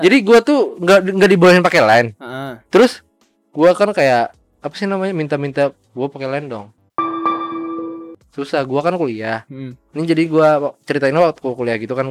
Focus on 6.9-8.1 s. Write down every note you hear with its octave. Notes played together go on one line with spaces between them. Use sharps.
E4 D6
B4 D6
E4
B4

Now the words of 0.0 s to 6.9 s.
Jadi gue tuh nggak nggak dibolehin pakai line. Heeh. Terus gue kan kayak apa sih namanya minta-minta gue pakai line dong.